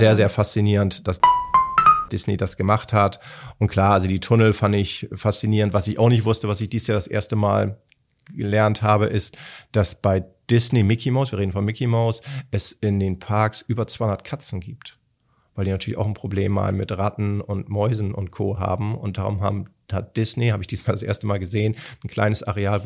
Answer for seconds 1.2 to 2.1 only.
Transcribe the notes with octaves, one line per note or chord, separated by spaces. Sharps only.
B5
C6
E6
D#6